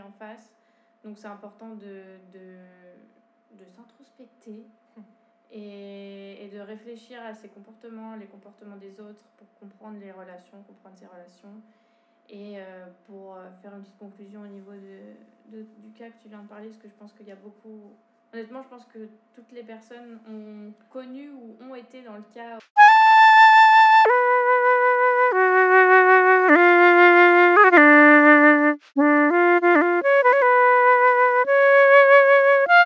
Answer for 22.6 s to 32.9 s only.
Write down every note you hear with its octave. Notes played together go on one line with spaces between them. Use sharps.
G#5
A5
A4
B4
F#4
D4
F4
G#4
F#4
F4
D4
C#4
D4
F4
F4
D4
F4
C#5
B4
C#5
B4
C#5
F5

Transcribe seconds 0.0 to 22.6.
en face. Donc, c'est important de, de, de s'introspecter et, et de réfléchir à ses comportements, les comportements des autres, pour comprendre les relations, comprendre ses relations. Et euh, pour euh, faire une petite conclusion au niveau de, de- du cas que tu viens de parler, parce que je pense qu'il y a beaucoup... Honnêtement, je pense que toutes les personnes ont connu ou ont été dans le cas